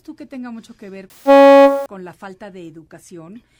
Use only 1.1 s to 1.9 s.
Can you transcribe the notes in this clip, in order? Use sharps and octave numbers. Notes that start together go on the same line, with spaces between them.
C#4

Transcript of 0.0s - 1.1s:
tú que tenga mucho que ver